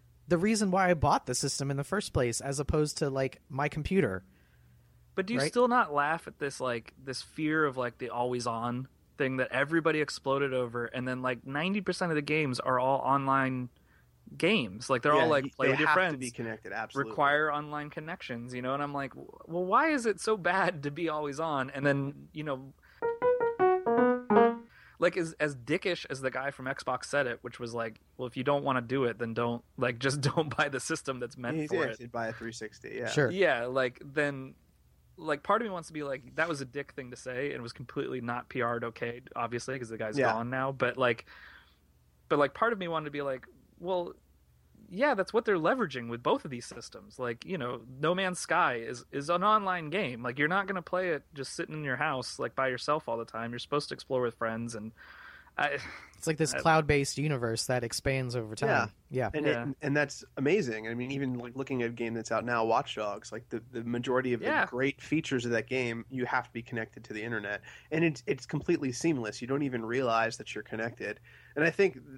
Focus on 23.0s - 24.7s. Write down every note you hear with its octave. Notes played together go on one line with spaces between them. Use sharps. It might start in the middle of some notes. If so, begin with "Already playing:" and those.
A#4
B4
A#4
F#4
A#3
B3
G#3
A#3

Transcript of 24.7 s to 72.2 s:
like as as dickish as the guy from Xbox said it, which was like, well, if you don't want to do it, then don't like just don't buy the system that's meant Yeah, for it. you'd buy a 360. Yeah, Sure. Yeah, like then like part of me wants to be like that was a dick thing to say and was completely not PR'd okay, obviously because the guy's Yeah. gone now, but like but like part of me wanted to be like, well, yeah, that's what they're leveraging with both of these systems. Like, you know, No Man's Sky is is an online game. Like you're not going to play it just sitting in your house like by yourself all the time. You're supposed to explore with friends and I It's like this I- cloud-based universe that expands over time. Yeah. and Yeah. It, and that's amazing. I mean, even like looking at a game that's out now, Watch Dogs, like the, the majority of Yeah. the great features of that game, you have to be connected to the internet, and it's it's completely seamless. You don't even realize that you're connected. And I think,